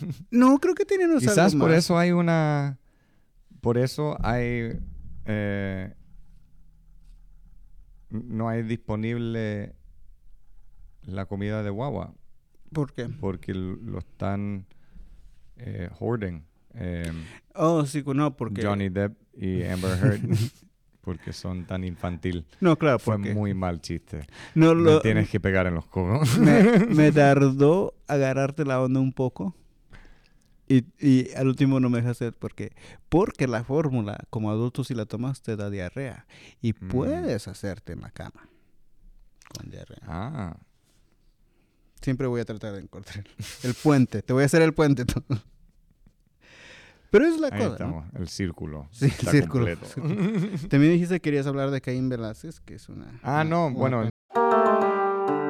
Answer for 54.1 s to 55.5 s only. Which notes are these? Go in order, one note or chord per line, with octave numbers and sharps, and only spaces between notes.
A#3 G4
A3
G#3
G3
D3